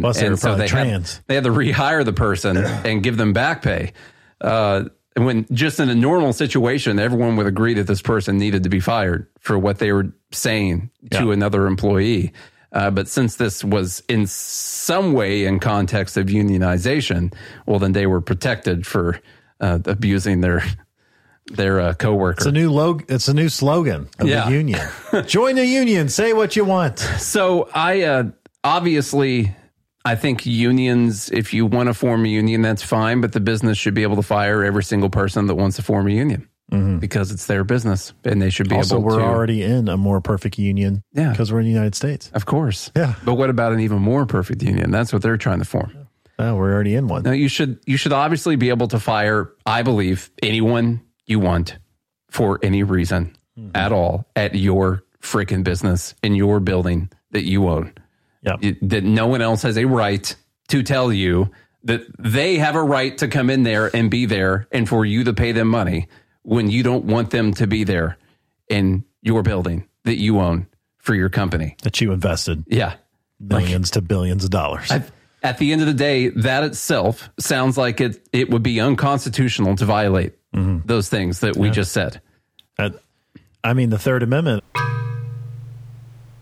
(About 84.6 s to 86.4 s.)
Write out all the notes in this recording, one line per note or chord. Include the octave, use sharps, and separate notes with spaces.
A#2 C#3 D#6 G6 G#6